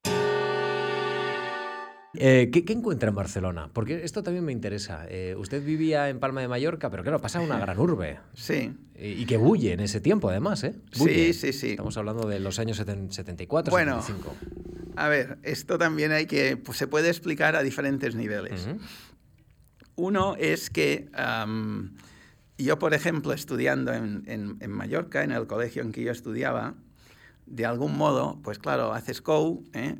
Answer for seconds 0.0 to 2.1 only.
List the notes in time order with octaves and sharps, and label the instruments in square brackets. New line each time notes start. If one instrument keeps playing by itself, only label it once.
[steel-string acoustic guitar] C3 G#3 [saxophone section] A#3 D4 F#4 [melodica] G4 A5